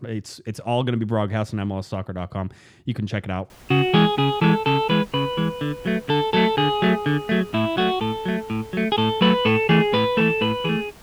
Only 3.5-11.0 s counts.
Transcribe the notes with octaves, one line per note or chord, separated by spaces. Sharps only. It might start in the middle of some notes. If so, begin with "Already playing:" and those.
C#3 F#4
E3 G#3 G#4
C#3 G#4
E3 G#3 A4
C#3 A4
E3 G#3 B4
C#3 B4
E3 G#3
D3
F#3 A3
D3 A4
F#3 A3 A4
D3 G#4
F#3 A3
D3
F#3 A3
A2 E4
F#3 A3 F#4
A2 A4
F#3 A3
A2
F#3 A3
G#4
A2 A4
F#3 A3 B4
A2 A4
E3 A3 G#4
A2 B4
E3 A3 A4
A2 B4
E3 A3 G#4